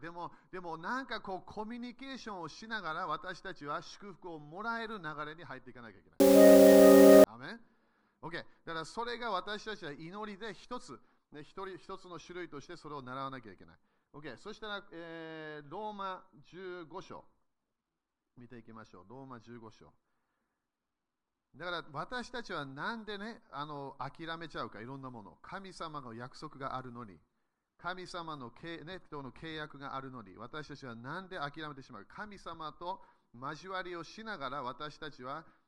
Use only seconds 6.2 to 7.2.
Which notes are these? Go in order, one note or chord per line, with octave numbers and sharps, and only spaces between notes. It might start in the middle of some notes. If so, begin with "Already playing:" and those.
Already playing: G3 C#4 G4 C5
D#5
D#5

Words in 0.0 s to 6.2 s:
でも、でもなんかこうコミュニケーションをしながら私たちは祝福をもらえる流れに入っていかなきゃいけない。